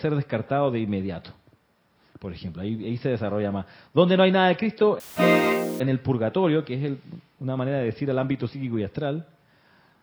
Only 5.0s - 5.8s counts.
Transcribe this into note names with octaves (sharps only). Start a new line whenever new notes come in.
F3 A#3 D#4 G4 C5